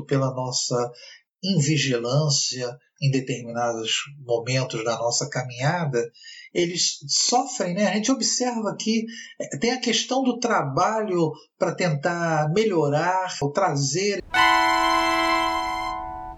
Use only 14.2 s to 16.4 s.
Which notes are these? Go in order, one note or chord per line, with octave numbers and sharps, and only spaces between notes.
E4 F#5 A5 B5 C6